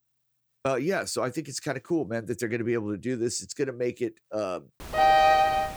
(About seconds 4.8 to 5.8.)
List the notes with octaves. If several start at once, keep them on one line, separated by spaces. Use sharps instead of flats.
D#5 G5